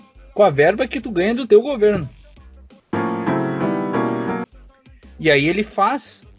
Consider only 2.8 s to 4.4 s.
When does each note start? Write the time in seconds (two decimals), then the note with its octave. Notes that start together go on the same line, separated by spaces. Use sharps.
2.93 A2 F3 A#3 C#4
3.26 C#3 F#3 A3 C4 E4
3.60 D#3 G3 B3 E4
3.93 B2 G3 A#3 C#4 E4
4.27 B2 F#3 A#3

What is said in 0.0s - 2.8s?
com a verba que tu ganha do teu governo.